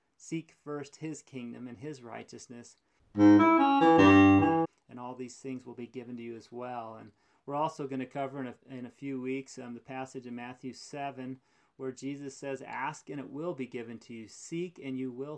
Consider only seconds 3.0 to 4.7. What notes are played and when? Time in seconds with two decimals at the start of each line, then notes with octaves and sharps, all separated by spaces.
3.17 G#2
3.39 E4
3.58 C#4
3.81 E3
3.98 G2
4.40 E3